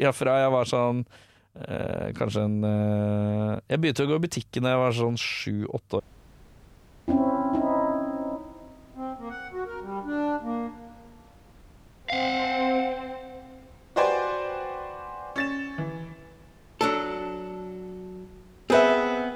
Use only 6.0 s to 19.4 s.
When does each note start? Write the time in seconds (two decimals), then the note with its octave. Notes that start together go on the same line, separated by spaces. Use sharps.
7.08 C4 C#4 E4
7.53 D#4 E4
8.95 C4
9.17 A#3
9.30 F#5
9.53 F#4
9.66 A#4
9.81 G3
10.04 D4
10.42 A#3
12.10 C4 F5 F#5
13.96 F#4 B4 C5 D5 G5 G#5
15.36 C#4 A6 E7
15.78 E3
16.81 F#3 D4 A4
18.70 B3 C4 G#4 B4 E5